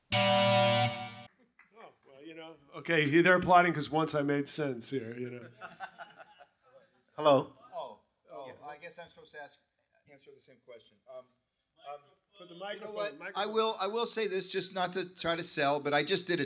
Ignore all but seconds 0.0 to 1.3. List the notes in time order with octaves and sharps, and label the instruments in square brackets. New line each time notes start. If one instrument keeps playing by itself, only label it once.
[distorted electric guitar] A#2 A#3 [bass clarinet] G3 [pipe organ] F#5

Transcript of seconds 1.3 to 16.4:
oh, well, you know, okay, they're applauding because once I made sense here, you know. Hello. Oh, oh, I guess I'm supposed to ask, answer the same question. Um, um, Put the you microphone. know what? microphone. I will. I will say this, just not to try to sell, but I just did a